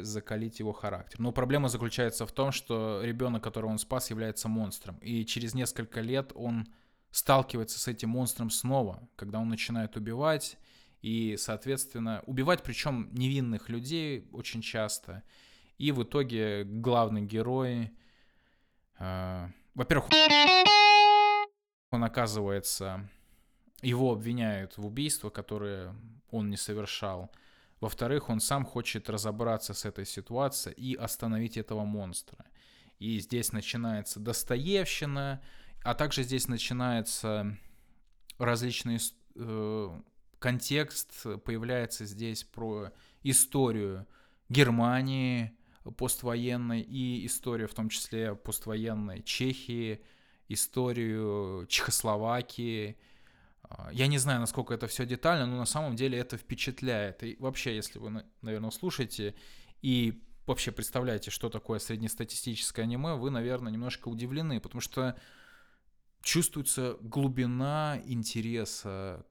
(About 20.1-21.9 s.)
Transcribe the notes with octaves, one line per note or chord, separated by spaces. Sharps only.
D#4
D4
F#4
G#4